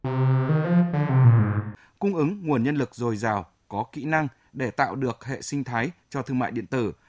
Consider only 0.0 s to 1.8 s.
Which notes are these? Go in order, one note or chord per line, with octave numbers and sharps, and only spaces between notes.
C3
D#3
F3
D3
C3
A#2
G#2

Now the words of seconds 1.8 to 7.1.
cung ứng nguồn nhân lực dồi dào, có kỹ năng để tạo được hệ sinh thái cho thương mại điện tử,